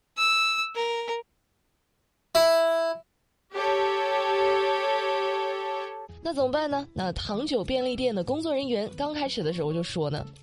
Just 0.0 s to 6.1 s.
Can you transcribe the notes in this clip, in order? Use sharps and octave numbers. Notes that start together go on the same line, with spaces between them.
E6
A#4
E4
G4 A4 C#5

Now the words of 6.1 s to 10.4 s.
那怎么办呢？那糖酒便利店的工作人员刚开始的时候就说呢，